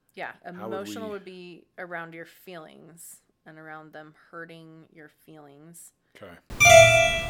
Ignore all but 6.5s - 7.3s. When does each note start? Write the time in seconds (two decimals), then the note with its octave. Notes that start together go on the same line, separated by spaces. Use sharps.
6.61 D6
6.65 F5
6.69 E5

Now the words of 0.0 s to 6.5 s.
yeah would emotional we- would be around your feelings and around them hurting your feelings okay?